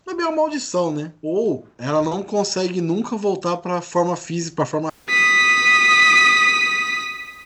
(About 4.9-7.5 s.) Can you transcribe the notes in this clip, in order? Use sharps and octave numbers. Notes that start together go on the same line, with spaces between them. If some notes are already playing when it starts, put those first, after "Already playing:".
D#6 B6